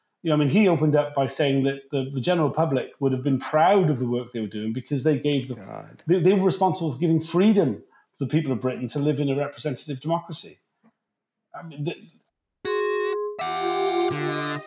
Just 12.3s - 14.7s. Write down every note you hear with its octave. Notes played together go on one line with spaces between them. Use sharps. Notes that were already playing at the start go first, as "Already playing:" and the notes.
F#4 G#4 C6
F4 G4 E5 F#5 D6
D3 D#5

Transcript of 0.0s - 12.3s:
You know, I mean, he opened up by saying that the, the general public would have been proud of the work they were doing because they gave the they, they were responsible for giving freedom to the people of Britain to live in a representative democracy. I mean, the,